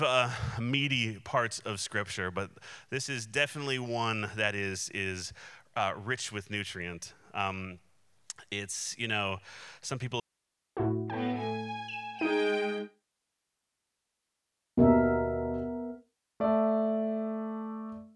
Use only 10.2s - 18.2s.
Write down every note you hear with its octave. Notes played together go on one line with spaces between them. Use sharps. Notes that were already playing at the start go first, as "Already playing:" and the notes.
A2 E4 F#4
A2 A3 B3 G5
G#5
E7
G#3 D#4 G5 D#7
D#2 B2 B3 A#4 E5
A3 A4 D5 E5